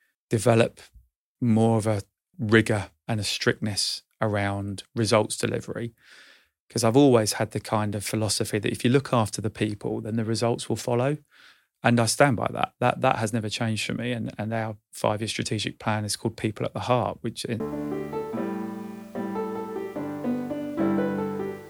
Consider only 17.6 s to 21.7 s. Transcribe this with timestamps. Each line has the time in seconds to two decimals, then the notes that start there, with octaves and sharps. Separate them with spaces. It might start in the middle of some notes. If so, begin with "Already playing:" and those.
Already playing: D2 D3 A3
17.72 D4
17.91 G4
18.13 A4
18.33 A2 G3
19.15 A2 G3
19.35 A4
19.55 A4
19.76 G4
19.96 G2 D3 G3 D4
20.24 B3
20.50 D4
20.77 G2 D3 G3 E4
20.98 B4
21.18 A4
21.39 G4